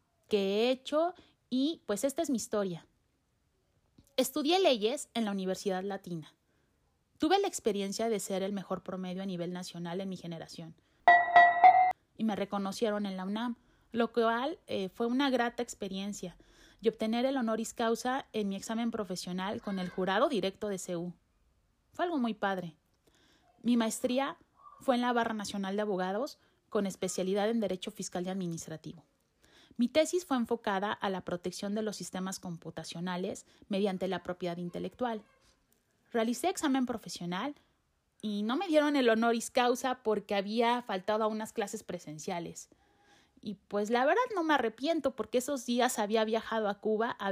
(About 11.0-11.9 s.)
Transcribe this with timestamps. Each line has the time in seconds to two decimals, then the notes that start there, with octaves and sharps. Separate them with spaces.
11.08 F5
11.36 F5
11.64 F#5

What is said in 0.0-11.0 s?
¿Qué he hecho? Y pues esta es mi historia. Estudié leyes en la Universidad Latina. Tuve la experiencia de ser el mejor promedio a nivel nacional en mi generación